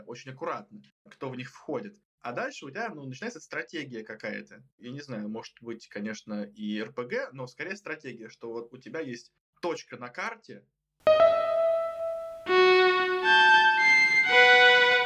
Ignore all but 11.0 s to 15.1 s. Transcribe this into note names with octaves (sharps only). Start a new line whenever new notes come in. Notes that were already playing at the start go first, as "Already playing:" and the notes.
D#5
E5
F#4
A5 G6
C7
B4 F#5